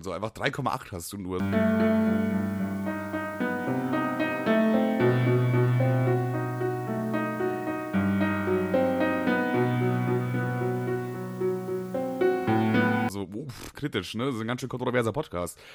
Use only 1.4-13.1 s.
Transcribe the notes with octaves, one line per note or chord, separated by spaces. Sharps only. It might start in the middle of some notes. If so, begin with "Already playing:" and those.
Already playing: G2
A3
A3
G2
G2
G2
D#4
D#4
B3
C3
D#4
D#4
A3
C4
B2
B2
B2
C4
F#4
D#4
F#4
A3
D#4
F#4
D#4
G2
D#4
F#3
C4
D#4
B3
B2
F#3
B2
B3
F#3
F#4
F#3
F#3
F#3
C4
F#4
A2
B3